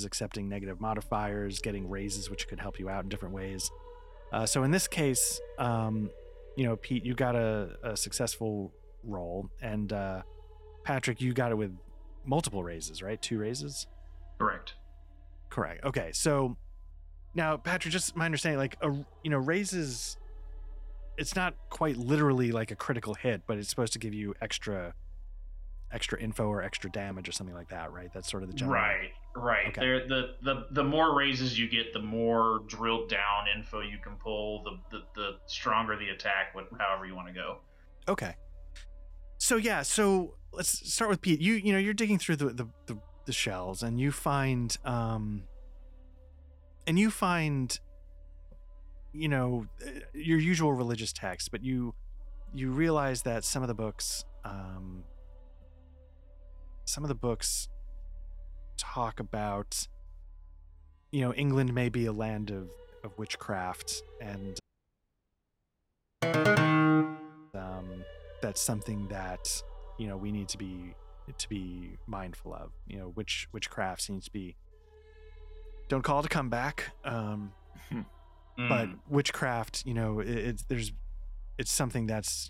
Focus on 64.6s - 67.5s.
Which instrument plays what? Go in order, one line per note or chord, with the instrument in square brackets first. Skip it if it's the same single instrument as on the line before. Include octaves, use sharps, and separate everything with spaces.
[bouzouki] E3
D#3
G#3
D#3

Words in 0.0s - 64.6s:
accepting negative modifiers, getting raises which could help you out in different ways. Uh, so in this case, um, you know, Pete, you got a, a successful roll, and uh, Patrick, you got it with multiple raises, right? Two raises. Correct. Correct. Okay. So now, Patrick, just my understanding, like a you know, raises. It's not quite literally like a critical hit, but it's supposed to give you extra, extra info or extra damage or something like that, right? That's sort of the general. Right, right. Okay. There, the the the more raises you get, the more drilled down info you can pull. The the, the stronger the attack, however you want to go. Okay. So yeah, so let's start with Pete. You you know you're digging through the the, the, the shells and you find um and you find you know your usual religious texts, but you you realize that some of the books um some of the books talk about you know England may be a land of of witchcraft and